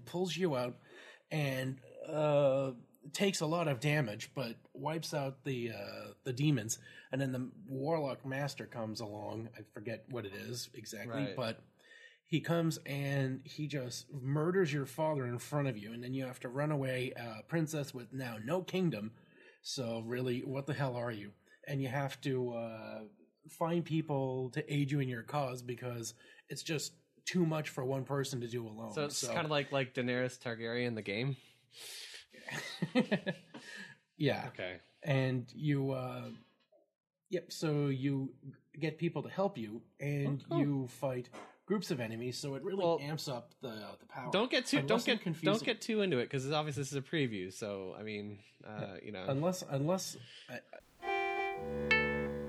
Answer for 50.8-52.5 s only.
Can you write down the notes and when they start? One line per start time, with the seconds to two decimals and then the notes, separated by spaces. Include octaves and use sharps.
51.01 F4 G4
51.57 D2 B4
51.91 A4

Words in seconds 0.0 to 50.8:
pulls you out, and uh, takes a lot of damage, but wipes out the uh, the demons, and then the warlock master comes along. I forget what it is exactly, Right. but he comes and he just murders your father in front of you, and then you have to run away, uh, princess with now no kingdom. So really, what the hell are you? And you have to uh, find people to aid you in your cause because it's just too much for one person to do alone. So it's kind of like like Daenerys Targaryen the game. yeah. Okay. and you uh yep so you get people to help you and Oh, cool. you fight groups of enemies so it really Well, amps up the the power Don't get too Unless don't get confusing- don't get too into it because obviously this is a preview. So I mean, uh, you know, unless unless I,